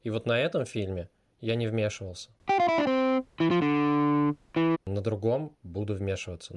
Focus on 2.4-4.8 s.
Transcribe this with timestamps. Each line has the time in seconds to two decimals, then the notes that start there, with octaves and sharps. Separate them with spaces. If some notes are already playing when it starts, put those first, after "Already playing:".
2.49 G4
2.60 F4
2.68 E4
2.78 D4
2.87 C4
3.40 E3
3.51 F3
3.62 D3
4.56 E3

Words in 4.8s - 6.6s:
На другом буду вмешиваться.